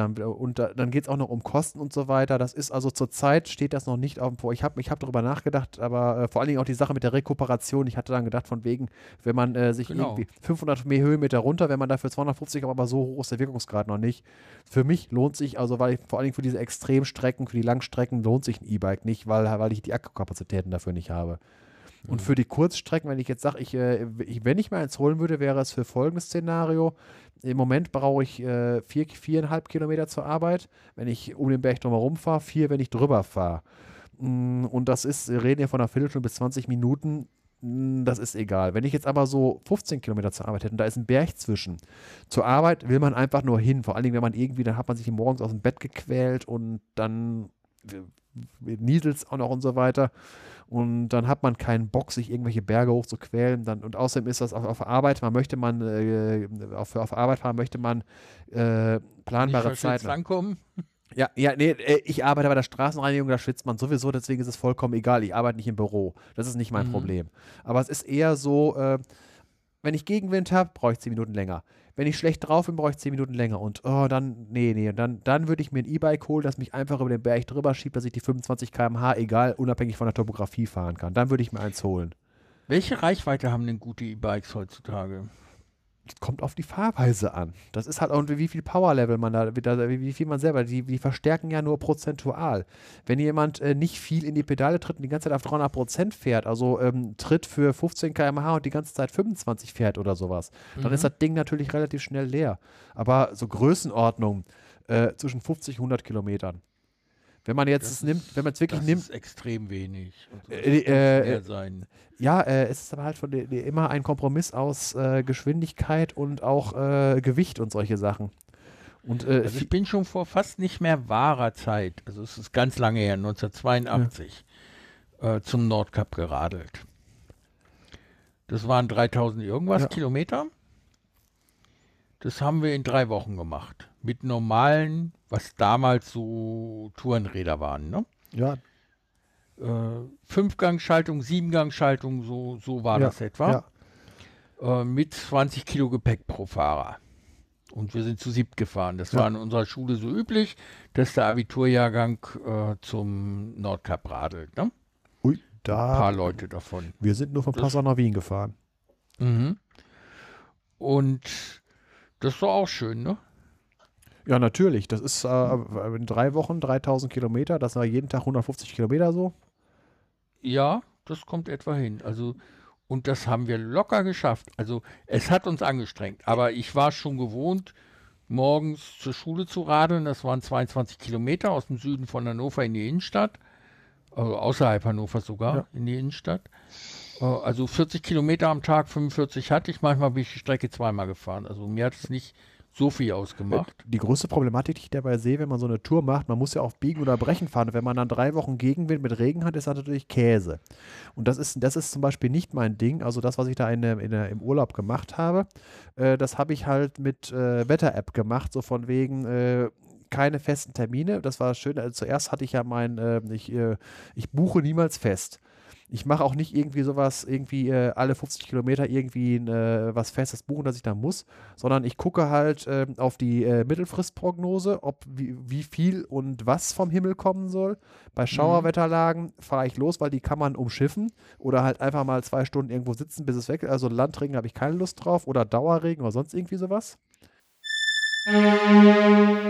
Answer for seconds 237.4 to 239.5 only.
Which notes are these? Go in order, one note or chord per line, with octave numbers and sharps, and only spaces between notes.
A6
G#3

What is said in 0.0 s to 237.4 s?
Dann, und dann geht es auch noch um Kosten und so weiter. Das ist also zurzeit steht das noch nicht auf dem Vor. Ich habe ich hab darüber nachgedacht, aber äh, vor allen Dingen auch die Sache mit der Rekuperation. Ich hatte dann gedacht, von wegen, wenn man äh, sich Genau. irgendwie 500 mehr Höhenmeter runter, wenn man dafür 250, aber so hoch ist der Wirkungsgrad noch nicht. Für mich lohnt sich, also weil ich, vor allen Dingen für diese Extremstrecken, für die Langstrecken lohnt sich ein E-Bike nicht, weil, weil ich die Akkukapazitäten dafür nicht habe. Und für die Kurzstrecken, wenn ich jetzt sage, ich, äh, ich, wenn ich mal eins holen würde, wäre es für folgendes Szenario. Im Moment brauche ich äh, vier, viereinhalb Kilometer zur Arbeit, wenn ich um den Berg drumherum fahre, vier, wenn ich drüber fahre. Mm, Und das ist, wir reden ja von einer Viertelstunde bis 20 Minuten. Mm, Das ist egal. Wenn ich jetzt aber so 15 Kilometer zur Arbeit hätte und da ist ein Berg zwischen. Zur Arbeit will man einfach nur hin. Vor allen Dingen, wenn man irgendwie, dann hat man sich morgens aus dem Bett gequält und dann niedels auch noch und so weiter. Und dann hat man keinen Bock, sich irgendwelche Berge hochzuquälen. Dann, und außerdem ist das auf, auf Arbeit, man möchte man, äh, auf, auf Arbeit fahren möchte man äh, planbare Zeiten. ankommen. Ja, ja, nee, äh, ich arbeite bei der Straßenreinigung, da schwitzt man sowieso, deswegen ist es vollkommen egal. Ich arbeite nicht im Büro. Das ist nicht mein Mhm. Problem. Aber es ist eher so, äh, wenn ich Gegenwind habe, brauche ich 10 Minuten länger. Wenn ich schlecht drauf bin, brauche ich 10 Minuten länger. Und oh, dann, nee, nee, dann, dann würde ich mir ein E-Bike holen, das mich einfach über den Berg drüber schiebt, dass ich die 25 km/h, egal, unabhängig von der Topografie fahren kann. Dann würde ich mir eins holen. Welche Reichweite haben denn gute E-Bikes heutzutage? Kommt auf die Fahrweise an. Das ist halt auch, wie viel Power-Level man da, wie, wie viel man selber, die, die verstärken ja nur prozentual. Wenn jemand äh, nicht viel in die Pedale tritt und die ganze Zeit auf 300 Prozent fährt, also ähm, tritt für 15 km/h und die ganze Zeit 25 fährt oder sowas, dann Mhm. ist das Ding natürlich relativ schnell leer. Aber so Größenordnung äh, zwischen 50 und 100 Kilometern. Wenn man jetzt Das es nimmt, wenn man es wirklich das nimmt, ist extrem wenig. Also, Äh, äh, äh, sein. ja, äh, es ist aber halt von der, der immer ein Kompromiss aus äh, Geschwindigkeit und auch äh, Gewicht und solche Sachen. Und Also ich bin schon vor fast nicht mehr wahrer Zeit, also es ist ganz lange her, 1982, äh, zum Nordkap geradelt. Das waren 3000 irgendwas Ja. Kilometer. Das haben wir in drei Wochen gemacht. Mit normalen, was damals so Tourenräder waren. Ne? ja, Äh, Fünfgangschaltung, Siebengangschaltung, so, so war ja, das etwa. Ja. Äh, mit 20 Kilo Gepäck pro Fahrer. Und wir sind zu siebt gefahren. Das Ja. war in unserer Schule so üblich, dass der Abiturjahrgang äh, zum Nordkap radelt. Ne? Ui, Ein paar da. Leute davon. Wir sind nur von Passau nach Wien gefahren. Mhm. Und das war auch schön, ne? Ja, natürlich. Das ist äh, in drei Wochen 3000 Kilometer. Das war jeden Tag 150 Kilometer so. Ja, das kommt etwa hin. Also, und das haben wir locker geschafft. Also, es hat uns angestrengt, aber ich war schon gewohnt, morgens zur Schule zu radeln. Das waren 22 Kilometer aus dem Süden von Hannover in die Innenstadt. Also außerhalb Hannovers sogar, Ja. in die Innenstadt. Äh, Also 40 Kilometer am Tag, 45 hatte ich. Manchmal bin ich die Strecke zweimal gefahren. Also mir hat es nicht so viel ausgemacht. Die größte Problematik, die ich dabei sehe, wenn man so eine Tour macht, man muss ja auf Biegen oder Brechen fahren. Wenn man dann drei Wochen Gegenwind mit Regen hat, ist das natürlich Käse. Und das ist, das ist zum Beispiel nicht mein Ding. Also das, was ich da in, in, im Urlaub gemacht habe, äh, das habe ich halt mit äh, Wetter-App gemacht, so von wegen äh, keine festen Termine. Das war schön. Also zuerst hatte ich ja mein, äh, ich, äh, ich buche niemals fest. Ich mache auch nicht irgendwie sowas, irgendwie äh, alle 50 Kilometer irgendwie äh, was Festes buchen, dass ich da muss, sondern ich gucke halt ähm, auf die äh, Mittelfristprognose, ob wie, wie viel und was vom Himmel kommen soll. Bei Schauerwetterlagen fahre ich los, weil die kann man umschiffen oder halt einfach mal zwei Stunden irgendwo sitzen, bis es weg ist. Also Landregen habe ich keine Lust drauf oder Dauerregen oder sonst irgendwie sowas.